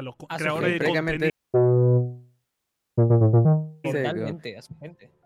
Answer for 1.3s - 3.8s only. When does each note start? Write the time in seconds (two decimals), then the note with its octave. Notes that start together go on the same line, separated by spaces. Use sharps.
1.54 B2
2.97 A#2
3.10 A#2
3.21 A2
3.33 A#2
3.45 D#3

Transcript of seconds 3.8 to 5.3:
ese- Totalmente, a su gente.